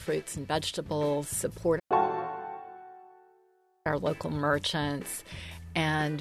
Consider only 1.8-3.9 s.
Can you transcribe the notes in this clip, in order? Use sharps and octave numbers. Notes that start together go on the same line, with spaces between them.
F#4 A4 F5 G5 A5 C#6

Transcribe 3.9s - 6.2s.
our local merchants, and